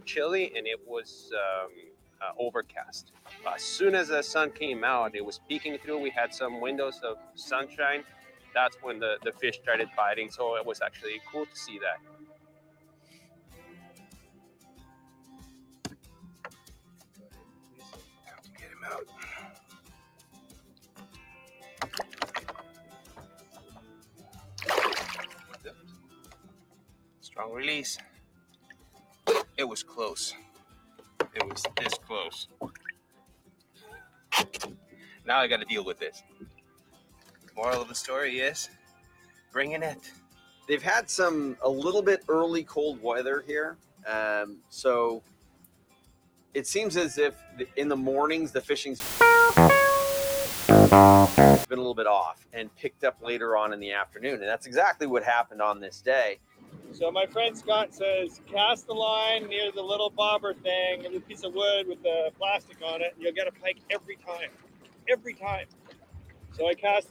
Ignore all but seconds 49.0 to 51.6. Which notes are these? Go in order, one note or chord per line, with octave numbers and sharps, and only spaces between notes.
A#4
E2
C#5
G#1
G2
C#2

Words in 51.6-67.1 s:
been a little bit off and picked up later on in the afternoon, and that's exactly what happened on this day. So my friend Scott says, cast the line near the little bobber thing the piece of wood with the plastic on it, and you'll get a pike every time. Every time. So I cast